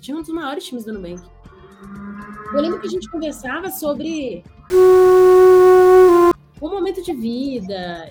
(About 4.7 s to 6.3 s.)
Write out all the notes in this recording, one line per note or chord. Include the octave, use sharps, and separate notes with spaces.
F#4
F4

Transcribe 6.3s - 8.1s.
o momento de vida